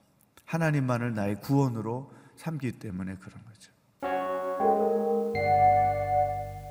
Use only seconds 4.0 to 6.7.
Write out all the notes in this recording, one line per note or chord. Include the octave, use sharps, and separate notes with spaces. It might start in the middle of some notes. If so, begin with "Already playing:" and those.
C#4 F#4 C#5
G#3 A4 A#4 G5
A#4
G1 D5 F#5 C7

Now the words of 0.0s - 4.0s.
하나님만을 나의 구원으로 삼기 때문에 그런 거죠.